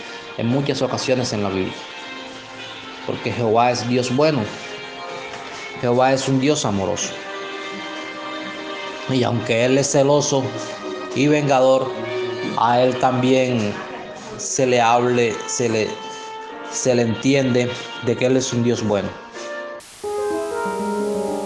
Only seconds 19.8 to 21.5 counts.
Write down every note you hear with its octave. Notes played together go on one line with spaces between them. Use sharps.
G#4
C5
E4
A#4
G3
G#3
C#4
G3
D4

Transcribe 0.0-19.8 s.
en muchas ocasiones en la Biblia. Porque Jehová es Dios bueno. Jehová es un Dios amoroso. Y aunque Él es celoso y vengador, a Él también se le hable, se le, se le entiende de que Él es un Dios bueno.